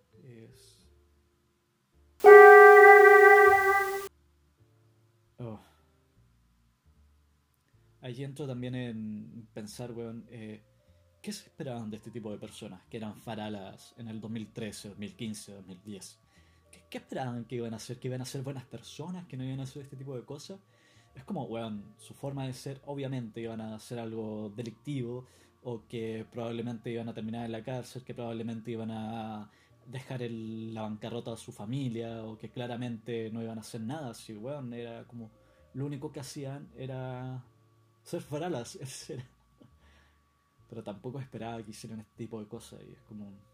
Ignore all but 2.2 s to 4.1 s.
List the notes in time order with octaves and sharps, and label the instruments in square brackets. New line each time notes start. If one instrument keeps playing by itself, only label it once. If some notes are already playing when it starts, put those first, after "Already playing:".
[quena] G4 [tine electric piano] G#4 F#5